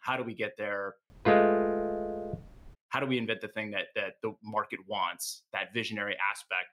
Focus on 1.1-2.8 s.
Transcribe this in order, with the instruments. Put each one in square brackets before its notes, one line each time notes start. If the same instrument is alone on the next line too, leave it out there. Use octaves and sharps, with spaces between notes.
[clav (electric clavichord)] G#3 A3 F4 B4